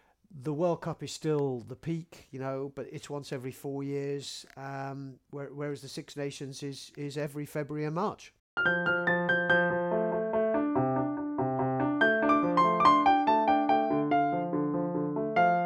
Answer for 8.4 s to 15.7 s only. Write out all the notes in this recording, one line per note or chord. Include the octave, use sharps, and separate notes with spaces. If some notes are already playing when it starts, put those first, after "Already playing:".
F6
F3 G6
F3 F6
F3 A6
F3 G6
F3 G6
F3
A3
A3
A3
D4
C3
D4
D4
C3
C3
D4
A3 G6
D4
D6
F3
C6
A3
D6
D4 C6
D4 G5
A3 A5
D4 G5
A3 G5
D3
D3 F5
F3
D3
F3
D3
A3
F3 F5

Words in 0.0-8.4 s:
the World Cup is still the peak, you know, but it's once every four years, um, whereas the Six Nations is is every February and March.